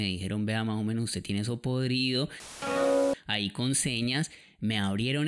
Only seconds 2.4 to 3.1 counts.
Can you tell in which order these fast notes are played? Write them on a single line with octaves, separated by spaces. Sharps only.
C#4 B3 D#5 F#4 F4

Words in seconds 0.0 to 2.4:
dijeron, vea, más o menos usted tiene eso podrido,